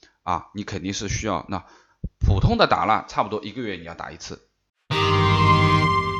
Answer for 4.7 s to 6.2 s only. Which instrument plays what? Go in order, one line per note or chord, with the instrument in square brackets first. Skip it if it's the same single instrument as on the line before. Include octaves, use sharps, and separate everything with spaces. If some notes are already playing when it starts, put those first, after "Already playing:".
[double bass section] G#1 E2 G2 [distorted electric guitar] D#3 [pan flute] G4 [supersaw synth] C6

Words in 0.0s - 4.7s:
啊，你肯定是需要那普通的打蜡，差不多一个月你要打一次，